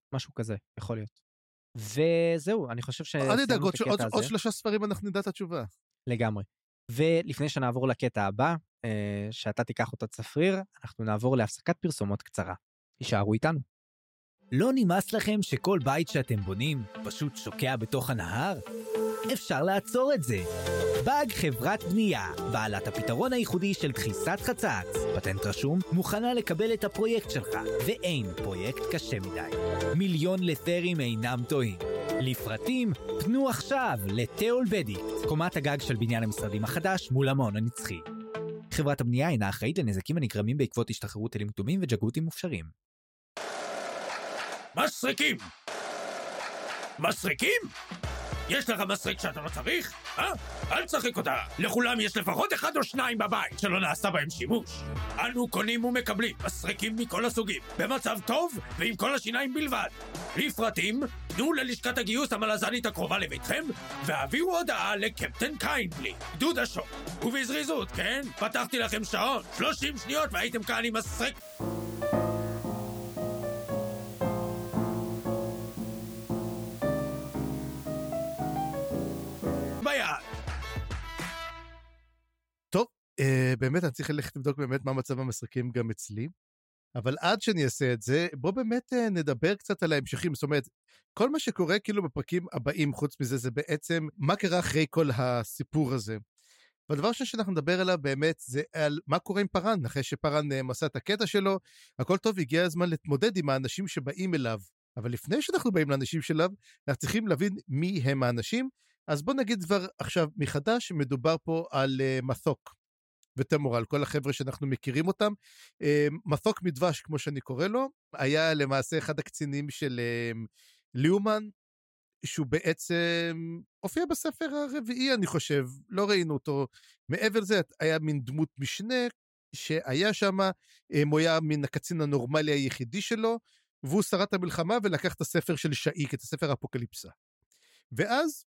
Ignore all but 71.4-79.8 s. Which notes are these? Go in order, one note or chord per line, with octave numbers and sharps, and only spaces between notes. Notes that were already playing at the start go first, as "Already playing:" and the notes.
Already playing: D#5
A1 A2 F3
D5
A1 A2 F3 D#5
A#1 G#2 F3
A#1 G#2 F3 D#5
D5
A#1 G#2 F3 C#5
A#1 G#2 F3 C5
A#1 A2 F3
A#1 A2 F3 C#5
A#1 A2 F3
A#1 A2 F3
C#2 C3 D#3 D5
C#2 C3 D#3
C#2 C3 D#3 D#5
E5
C#2 C3 D#3 F#5
G5
C#5
E2 C#3 E3 G3
E2 C#3 E3 G3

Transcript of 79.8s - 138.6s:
ביד. טוב, אה, באמת אני צריך ללכת לבדוק באמת מה מצב המסריקים גם אצלי. אבל עד שאני אעשה את זה, בוא באמת אה, נדבר קצת על ההמשכים. זאת אומרת, כל מה שקורה כאילו בפרקים הבאים, חוץ מזה, זה בעצם מה קרה אחרי כל הסיפור הזה. והדבר שאנחנו נדבר עליו באמת זה על מה קורה עם פארן, אחרי שפארן אה, מסע את הקטע שלו, הכל טוב, הגיע הזמן להתמודד עם האנשים שבאים אליו. אבל לפני שאנחנו באים לאנשים שלו, אנחנו צריכים להבין מי הם האנשים. אז בוא נגיד כבר עכשיו מחדש, מדובר פה על uh, מתוק. וטמורל, כל החבר'ה שאנחנו מכירים אותם. אה, מתוק מדבש, כמו שאני קורא לו, היה למעשה אחד הקצינים של אה, ליאומן, שהוא בעצם הופיע בספר הרביעי, אני חושב, לא ראינו אותו. מעבר לזה, היה מין דמות משנה שהיה שם, אה, הוא היה מן הקצין הנורמלי היחידי שלו, והוא שרת המלחמה ולקח את הספר של שאיק, את הספר האפוקליפסה. ואז